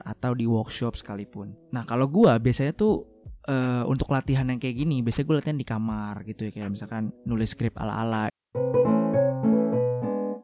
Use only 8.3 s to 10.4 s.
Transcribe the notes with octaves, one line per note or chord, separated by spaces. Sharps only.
C3 B4
B4
E3 A3 C#4 C5
C3 C#5
E3 A3 C#4
B4
B2 B4
G#3 B3 D4